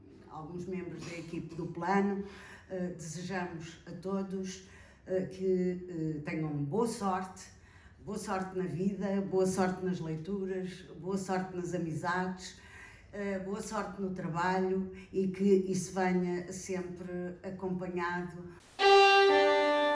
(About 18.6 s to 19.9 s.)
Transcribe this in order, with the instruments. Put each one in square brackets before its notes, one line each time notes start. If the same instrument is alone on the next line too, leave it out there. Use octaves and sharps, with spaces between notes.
[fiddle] G4
D4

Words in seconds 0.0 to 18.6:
alguns membros da equipe do plano. Uh, desejamos a todos uh, que tenham boa sorte, boa sorte na vida, boa sorte nas leituras, boa sorte nas amizades, boa sorte no trabalho e que isso venha sempre acompanhado